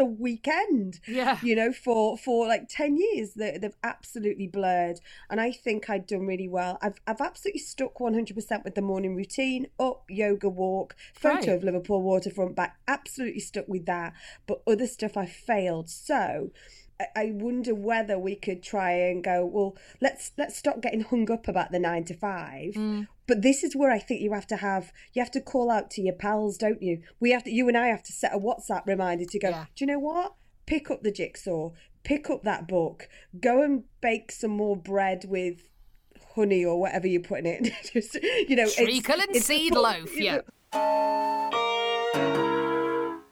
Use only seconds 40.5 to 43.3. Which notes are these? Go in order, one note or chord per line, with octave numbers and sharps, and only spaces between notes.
G#3 C#4 D#5 A5
A#4 F5 D6
G1 D#3 A#3 C#4 E4 B4
C#2 E4 A#5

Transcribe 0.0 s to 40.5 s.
weekend. Yeah. You know, for for like ten years, they, they've absolutely blurred, and I think I'd done really well. I've I've absolutely stuck 100 percent with the morning routine, up, yoga, walk, photo Right. of Liverpool waterfront back. Absolutely stuck with that, but other stuff I failed. So. I- wonder whether we could try and go. Well, let's let's stop getting hung up about the nine to five. Mm. But this is where I think you have to have you have to call out to your pals, don't you? We have to. You and I have to set a WhatsApp reminder to go. Yeah. Do you know what? Pick up the jigsaw. Pick up that book. Go and bake some more bread with honey or whatever you're putting it. Just you know, it's- and it's- seed loaf, yeah.